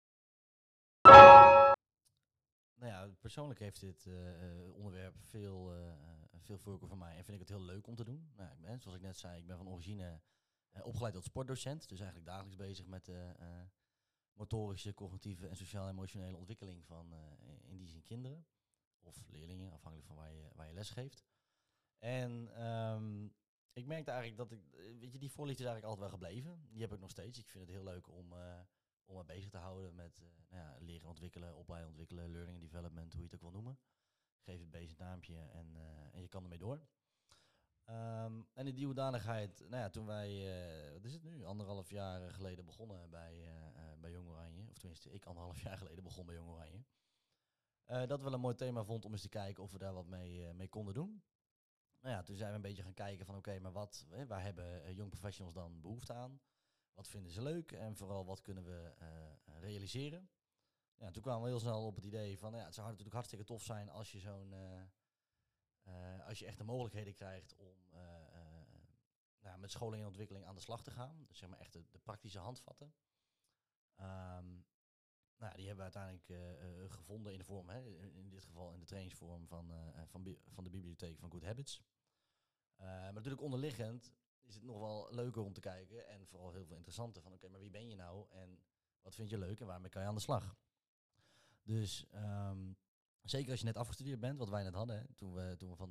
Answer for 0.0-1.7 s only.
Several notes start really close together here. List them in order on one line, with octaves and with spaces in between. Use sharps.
E6 C#5 A#5 G#5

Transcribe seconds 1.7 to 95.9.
nou ja, persoonlijk heeft dit eh, eh, onderwerp veel, eh, eh, veel voorkeur voor mij en vind ik het heel leuk om te doen. Nou, ik ben, zoals ik net zei, ik ben van origine eh, opgeleid tot sportdocent. Dus eigenlijk dagelijks bezig met eh, motorische, cognitieve en sociaal-emotionele ontwikkeling van eh, in die zin kinderen. Of leerlingen, afhankelijk van waar je, waar je les geeft. En ehm, ik merkte eigenlijk dat ik, eh, weet je, die voorliefde is eigenlijk altijd wel gebleven. Die heb ik nog steeds. Ik vind het heel leuk om, eh, om me bezig te houden met nou ja, leren ontwikkelen, opleiden ontwikkelen, learning and development, hoe je het ook wil noemen. Geef het beest een naampje en, en je kan ermee door. Ehm, en in die hoedanigheid, nou ja, toen wij, eh, wat is het nu, anderhalf jaar geleden begonnen bij, eh, eh, bij Jong Oranje, of tenminste ik anderhalf jaar geleden begon bij Jong Oranje, eh, dat wel een mooi thema vond om eens te kijken of we daar wat mee, mee konden doen. Nou ja, toen zijn we een beetje gaan kijken van oké, maar wat, waar hebben young professionals dan behoefte aan? Wat vinden ze leuk en vooral wat kunnen we realiseren? Ja, toen kwamen we heel snel op het idee van, ja, het zou natuurlijk hartstikke tof zijn als je zo'n, eh, als je echt de mogelijkheden krijgt om eh, eh, nou, met scholing en ontwikkeling aan de slag te gaan. Dus zeg maar echt de, praktische handvatten. Ehm, nou, die hebben we uiteindelijk gevonden in de vorm, hè, in dit geval in de trainingsvorm van, van, van de bibliotheek van Good Habits. Maar natuurlijk onderliggend is het nog wel leuker om te kijken en vooral heel veel interessanter van oké, maar wie ben je nou en wat vind je leuk en waarmee kan je aan de slag? Dus ehm, zeker als je net afgestudeerd bent, wat wij net hadden, toen we, toen we van,